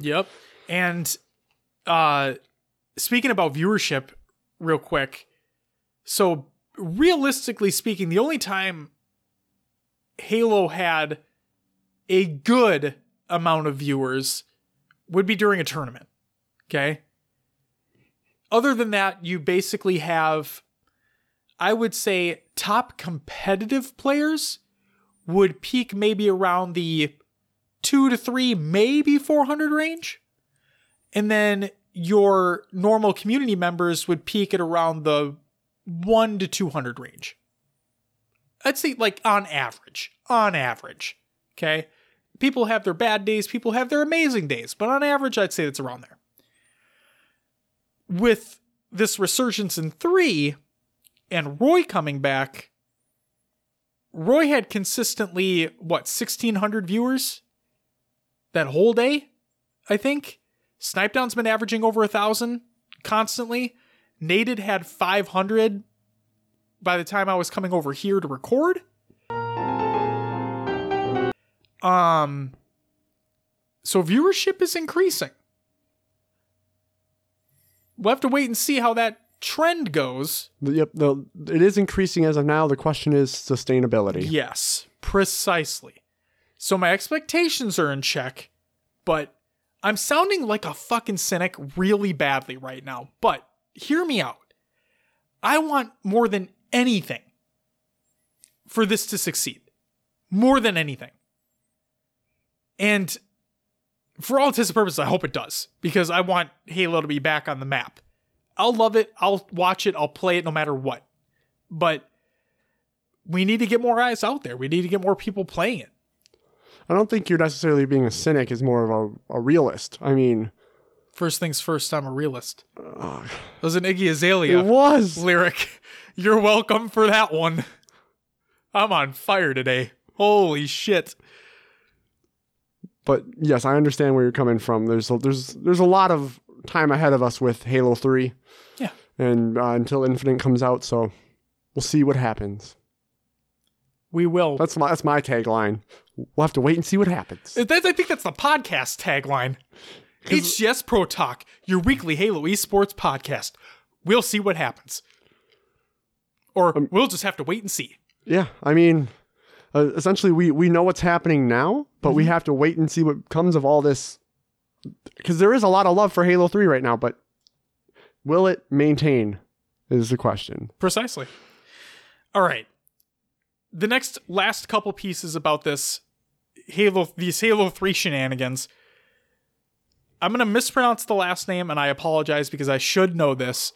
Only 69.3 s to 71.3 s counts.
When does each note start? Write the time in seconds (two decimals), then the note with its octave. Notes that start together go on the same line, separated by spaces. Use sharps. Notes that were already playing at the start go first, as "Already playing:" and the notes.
Already playing: A#2 A#4 A#5
69.56 G3 C4 F4 A5
69.68 G#5
69.79 A4 A5
69.93 A#2 G#4 G#5
70.30 G3 C4 F4
70.67 B1 G4 G5
70.91 G4 G5
71.04 B2 G#3 C4
71.15 F#4 F#5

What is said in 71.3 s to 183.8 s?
Um, so viewership is increasing. We'll have to wait and see how that trend goes. Yep, the, it is increasing as of now. The question is sustainability. Yes, precisely. So my expectations are in check, but I'm sounding like a fucking cynic really badly right now. But hear me out. I want more than anything for this to succeed. More than anything. And for all intents and purposes, I hope it does because I want Halo to be back on the map. I'll love it. I'll watch it. I'll play it no matter what. But we need to get more eyes out there. We need to get more people playing it. I don't think you're necessarily being a cynic. Is more of a, a realist. I mean, First things first, I'm a realist. That was an Iggy Azalea it was. lyric. You're welcome for that one. I'm on fire today. Holy shit. But yes, I understand where you're coming from. There's a, there's there's a lot of time ahead of us with Halo Three, Yeah. and uh, until Infinite comes out, so we'll see what happens. We will. That's my that's my tagline. We'll have to wait and see what happens. That's, I think that's the podcast tagline. HCS Pro Talk, your weekly Halo esports podcast. We'll see what happens. Or we'll just have to wait and see. Yeah, I mean, uh, essentially, we we know what's happening now, but we have to wait and see what comes of all this. Because there is a lot of love for Halo Three right now, but will it maintain? Is the question. Precisely. All right. The next last couple pieces about this Halo these Halo 3 shenanigans. I'm going to mispronounce the last name and I apologize because I should know this,